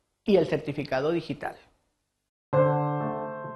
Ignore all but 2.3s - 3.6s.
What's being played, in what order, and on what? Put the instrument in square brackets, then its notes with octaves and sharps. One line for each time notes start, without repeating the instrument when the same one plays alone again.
[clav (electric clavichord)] D3 [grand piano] C5 C6
[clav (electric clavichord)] A3